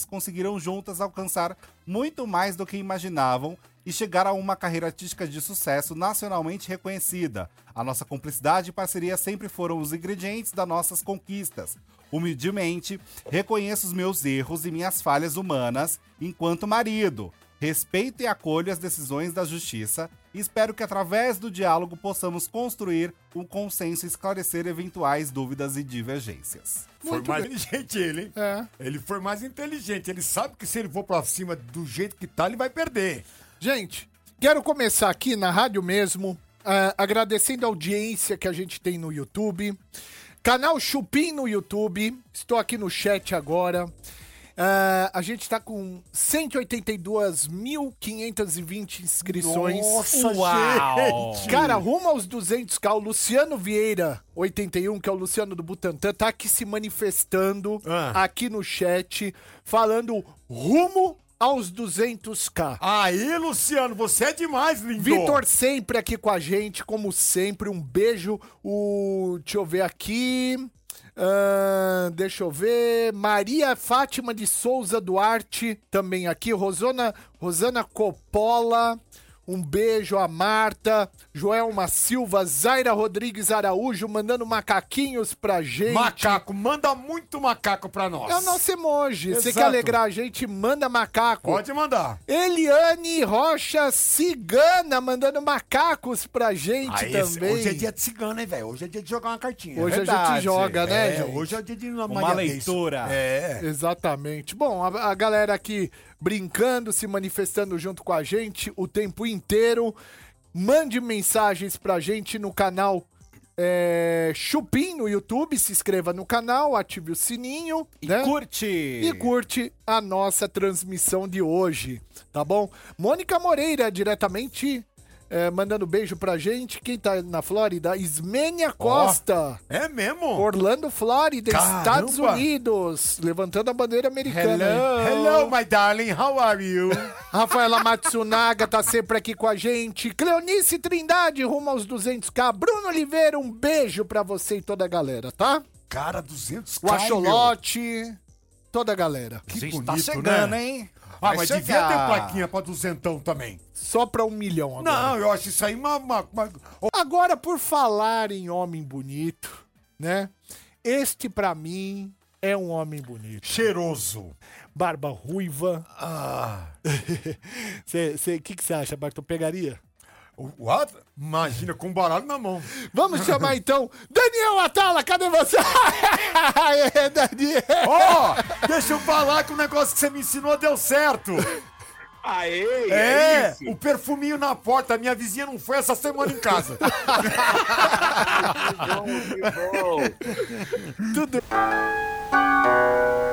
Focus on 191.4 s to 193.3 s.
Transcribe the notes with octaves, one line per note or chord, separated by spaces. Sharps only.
A2 G4
G#5
C#4 G4 F#5
B2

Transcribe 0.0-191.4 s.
conseguiram juntas alcançar muito mais do que imaginavam e chegar a uma carreira artística de sucesso nacionalmente reconhecida. A nossa cumplicidade e parceria sempre foram os ingredientes das nossas conquistas. Humildemente, reconheço os meus erros e minhas falhas humanas enquanto marido. Respeito e acolho as decisões da justiça e espero que através do diálogo possamos construir um consenso e esclarecer eventuais dúvidas e divergências. Foi mais inteligente ele, hein? É. Ele foi mais inteligente. Ele sabe que se ele for pra cima do jeito que tá, ele vai perder. Gente, quero começar aqui na rádio mesmo, ah, agradecendo a audiência que a gente tem no YouTube. Canal Chupim no YouTube. Estou aqui no chat agora. Ah, a gente tá com 182.520 inscrições. Uau! Cara, rumo aos 200k, o Luciano Vieira, 81, que é o Luciano do Butantan, tá aqui se manifestando Ah. aqui no chat, falando rumo aos 200k. Aí, Luciano, você é demais, lindo. Vitor sempre aqui com a gente, como sempre. Um beijo. O. Deixa eu ver aqui. Ahn, deixa eu ver. Maria Fátima de Souza Duarte, também aqui. Rosana, Rosana Coppola. Um beijo a Marta, Joelma Silva, Zaira Rodrigues Araújo mandando macaquinhos pra gente. Macaco, manda muito macaco pra nós. É o nosso emoji. Você quer alegrar a gente? Manda macaco. Pode mandar. Eliane Rocha Cigana mandando macacos pra gente Ah, esse- também. hoje é dia de cigano, hein, velho? Hoje é dia de jogar uma cartinha. Hoje a verdade. gente joga, né, É, gente? hoje é dia de Uma leitura. É. Exatamente. Bom, a, a galera aqui brincando, se manifestando junto com a gente o tempo inteiro. Mande mensagens pra gente no canal é, Chupim no YouTube. Se inscreva no canal, ative o sininho. E né? curte! e curte a nossa transmissão de hoje, tá bom? Mônica Moreira, diretamente é, mandando beijo pra gente. Quem tá na Flórida? Ismênia Costa. É mesmo? Orlando, Flórida, Caramba! Estados Unidos, levantando a bandeira americana. Hello, my darling, how are you? Rafaela Matsunaga tá sempre aqui com a gente. Cleonice Trindade, rumo aos 200k. Bruno Oliveira, um beijo pra você e toda a galera, tá? Cara, 200 O Acholote. toda a galera. a gente bonito, tá chegando, né? hein? Ah, mas chegar. devia ter plaquinha pra duzentão também. Só pra um milhão agora. Não, eu acho isso aí uma... uma, uma- Agora, por falar em homem bonito, né? Este, pra mim, é um homem bonito. cheiroso. Barba ruiva. Ah. O que você acha, Bartô? Pegaria? O- What? Imagina, com um baralho na mão. Vamos chamar então Daniel Atala, cadê você? Aê, Daniel! Ó, deixa eu falar que o negócio que você me ensinou deu certo. Aê, É, é o perfuminho na porta. Minha vizinha não foi essa semana em casa. Que bom, que bom. Tudo